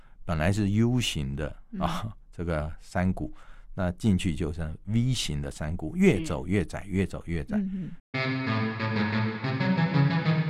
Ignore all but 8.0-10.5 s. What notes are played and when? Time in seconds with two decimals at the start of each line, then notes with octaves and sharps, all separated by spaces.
8.14 C3
8.47 A2
8.80 A2
8.96 G#2
9.12 A2
9.44 C3
9.60 F#3
9.77 E3
9.94 C#3
10.10 E3
10.25 D#3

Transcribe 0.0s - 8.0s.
本来是 U 型的啊，这个山谷，那进去就是 V 型的山谷，越走越窄，越走越窄。嗯。